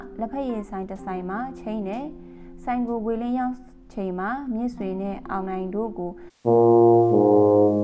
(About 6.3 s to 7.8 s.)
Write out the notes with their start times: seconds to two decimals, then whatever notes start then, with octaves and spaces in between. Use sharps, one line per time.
6.46 A#2
7.12 G#2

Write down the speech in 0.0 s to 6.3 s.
လက်ဖက်ရည်ဆိုင်တစ်ဆိုင်မှာချိန်နဲ့ဆိုင်ကိုဝေလင်းရောက်ချိန်မှာမြစ်ဆွေနဲ့အောင်နိုင်တို့ကို